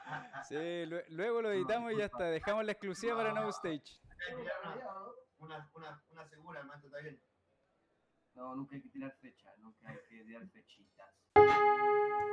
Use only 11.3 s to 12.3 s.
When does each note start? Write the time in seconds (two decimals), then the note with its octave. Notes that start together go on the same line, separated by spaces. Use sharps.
11.36 G#4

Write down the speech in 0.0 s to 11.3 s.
Sí, luego lo editamos y ya está. Dejamos la exclusiva para No Stage. Una, una, una segura, hermano, está bien. No, nunca hay que tirar fecha, nunca hay que tirar fechitas.